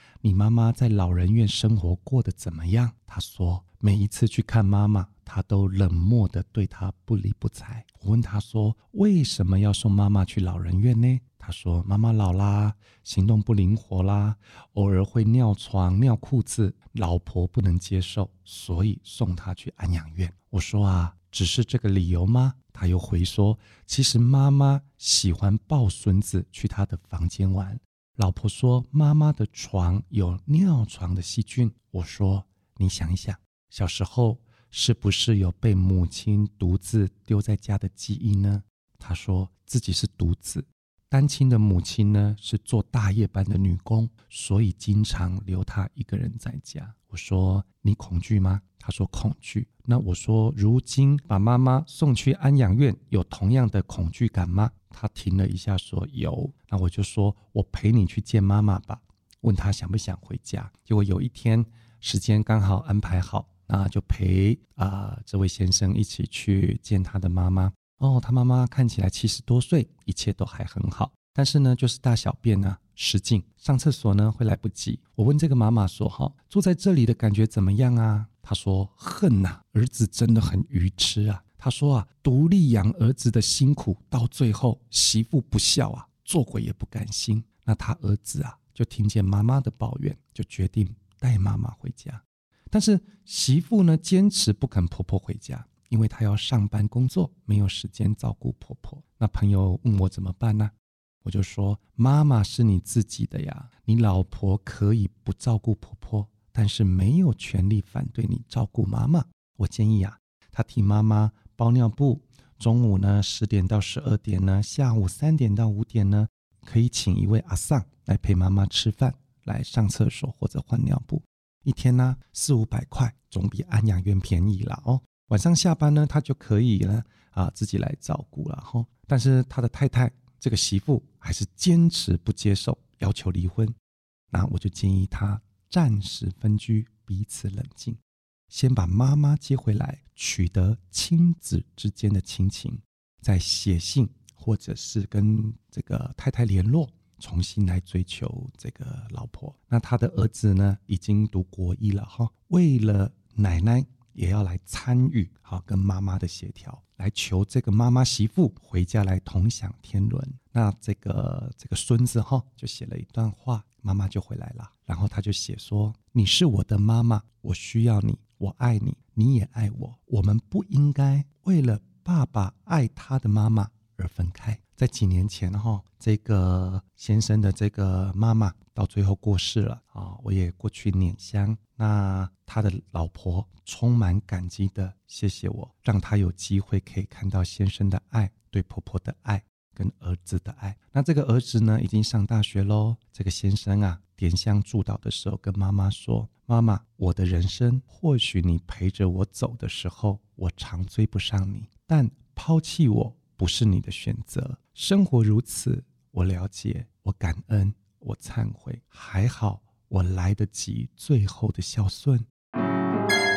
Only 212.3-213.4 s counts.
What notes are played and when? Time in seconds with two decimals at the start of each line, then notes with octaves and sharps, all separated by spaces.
212.54 A2 C#3 F#3
212.91 A2 G3 G#3
213.09 C2 G2 F5 G#6 C7